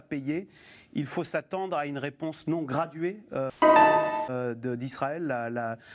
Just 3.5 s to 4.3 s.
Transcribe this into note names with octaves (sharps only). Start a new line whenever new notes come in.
D#4 B5
A5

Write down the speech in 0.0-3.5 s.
payer, il faut s'attendre à une réponse non graduée